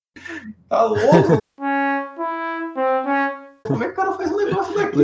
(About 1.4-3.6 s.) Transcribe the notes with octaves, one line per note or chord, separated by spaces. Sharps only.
C#4
E4
C4
C#4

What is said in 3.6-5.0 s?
Como é que o cara faz um negócio daquele?